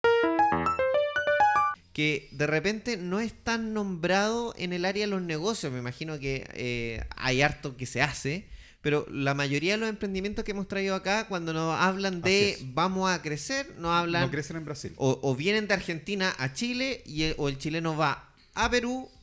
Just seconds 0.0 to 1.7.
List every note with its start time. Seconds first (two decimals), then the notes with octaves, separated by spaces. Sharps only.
0.04 A#4
0.23 E4
0.39 G#5
0.52 E2
0.66 E6
0.79 C5
0.94 D5
1.16 F#6
1.27 D5
1.40 G#5
1.56 D6